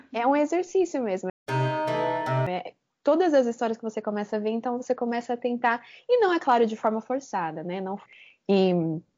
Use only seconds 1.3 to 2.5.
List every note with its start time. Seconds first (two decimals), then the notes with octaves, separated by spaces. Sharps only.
1.48 C3 D#4
1.87 E3 A3
2.26 C3